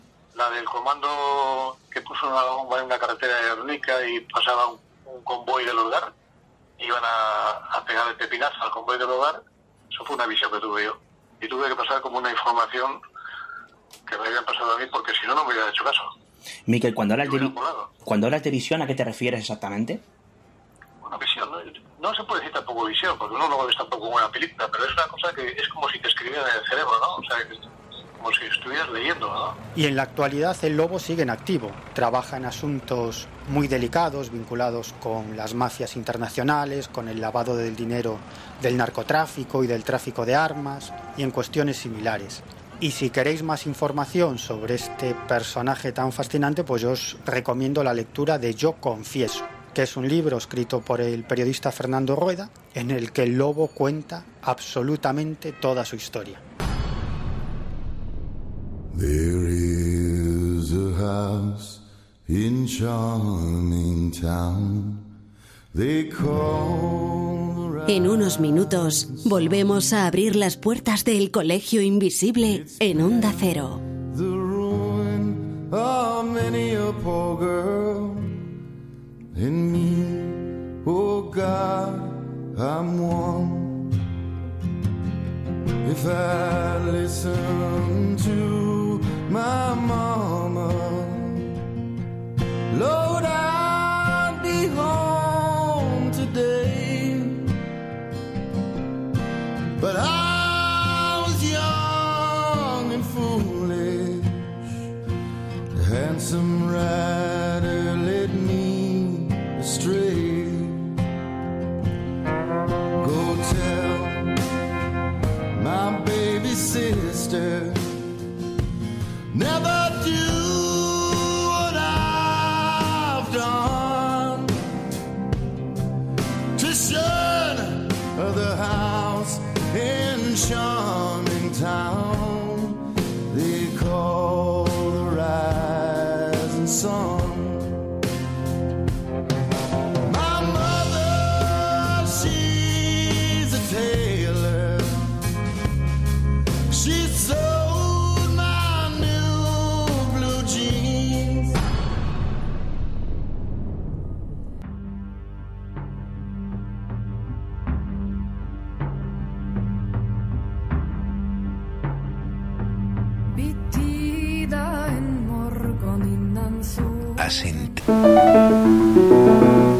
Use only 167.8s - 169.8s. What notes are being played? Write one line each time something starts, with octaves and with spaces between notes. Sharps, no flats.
A3
A2 D5
A2 F#5
E5
A3
A3
A2
A2
F#3
B2
A3
B2
F#3